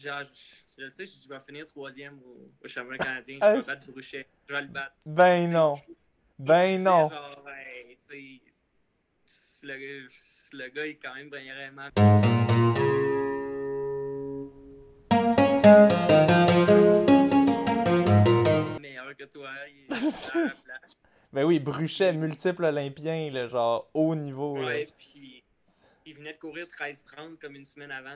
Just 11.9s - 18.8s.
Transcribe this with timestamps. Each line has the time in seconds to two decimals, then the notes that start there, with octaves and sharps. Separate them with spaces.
11.97 G#2
12.23 A#2
12.49 A#2
12.75 C#3
15.11 A#3
15.38 C#4
15.64 G#3
15.90 F3
16.09 D#3
16.28 F3
16.48 F3
16.68 G#3
17.08 C#4
17.32 C#4
17.47 A#3
17.67 A#3
17.86 F3
18.06 G#2
18.26 A#2
18.45 D#3